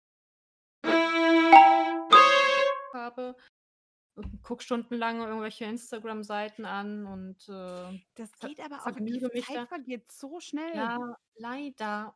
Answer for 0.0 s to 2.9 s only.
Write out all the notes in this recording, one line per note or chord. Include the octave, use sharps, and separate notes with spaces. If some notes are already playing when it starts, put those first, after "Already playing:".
E4
G5 A#5
C5 C#5 D#6